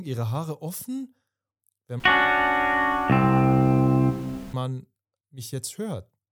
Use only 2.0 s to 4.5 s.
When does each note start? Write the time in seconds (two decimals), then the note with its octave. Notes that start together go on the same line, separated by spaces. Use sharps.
2.05 C#4 D4 F#4
3.10 C2 C4